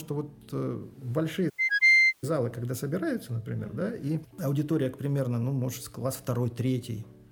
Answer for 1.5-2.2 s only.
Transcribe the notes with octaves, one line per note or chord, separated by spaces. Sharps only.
C7
G#6
C7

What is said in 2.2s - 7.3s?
залы, когда собираются, например, да, и аудитория примерно, ну, может, класс второй, третий,